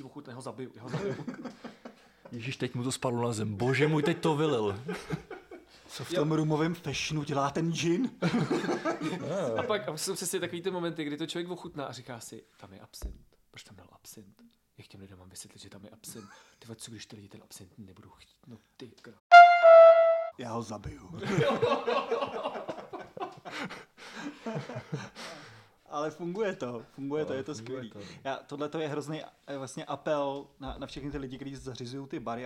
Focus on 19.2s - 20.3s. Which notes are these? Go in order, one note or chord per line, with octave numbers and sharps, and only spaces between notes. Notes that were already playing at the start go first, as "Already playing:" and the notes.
F5
E5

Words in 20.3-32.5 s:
Já ho zabiju. Ale funguje to, funguje to, je to skvělé. Tohle je hrozný eh, vlastně apel na, na všechny ty lidi, kteří zařizují ty bary